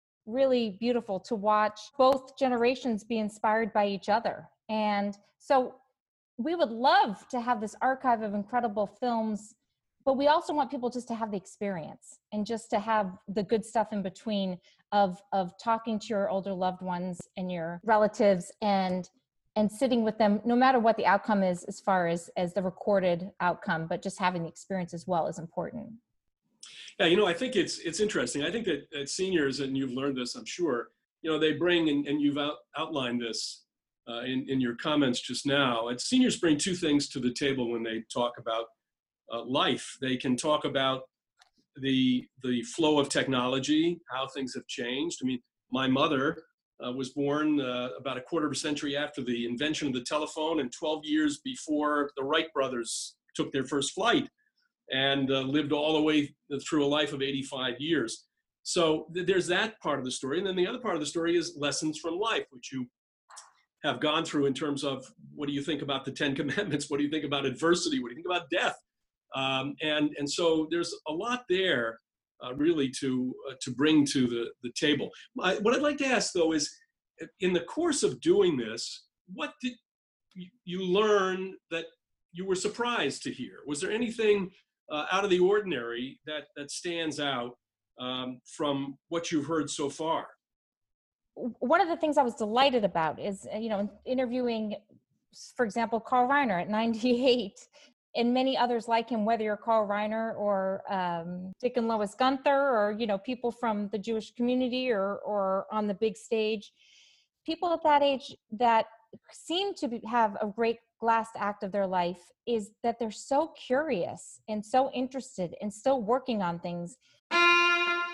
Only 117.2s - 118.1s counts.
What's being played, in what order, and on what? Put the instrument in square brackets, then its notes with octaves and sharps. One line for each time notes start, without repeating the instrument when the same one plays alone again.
[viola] F4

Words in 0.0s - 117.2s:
really beautiful to watch both generations be inspired by each other and so we would love to have this archive of incredible films, but we also want people just to have the experience and just to have the good stuff in between of of talking to your older loved ones and your relatives and and sitting with them no matter what the outcome is as far as as the recorded outcome but just having the experience as well is important. Yeah you know i think it's it's interesting. I think that, that seniors and you've learned this i'm sure you know they bring and, and you've out, outlined this uh, in, in your comments just now. And seniors bring two things to the table when they talk about uh, life. They can talk about the the flow of technology, how things have changed. I mean, my mother uh, was born uh, about a quarter of a century after the invention of the telephone, and 12 years before the Wright brothers took their first flight, and uh, lived all the way through a life of 85 years. So th- there's that part of the story, and then the other part of the story is lessons from life, which you have gone through in terms of what do you think about the Ten Commandments? What do you think about adversity? What do you think about death? Um, and and so there's a lot there uh, really to uh, to bring to the the table. What I'd like to ask though is, in the course of doing this, what did you learn that you were surprised to hear? Was there anything uh, out of the ordinary that that stands out um, from what you've heard so far? One of the things I was delighted about is, uh, you know, interviewing, for example, Carl Reiner at 98 and many others like him, whether you're Carl Reiner or um, Dick and Lois Gunther or, you know, people from the Jewish community or, or on the big stage, people at that age that seem to be, have a great last act of their life is that they're so curious and so interested and still working on things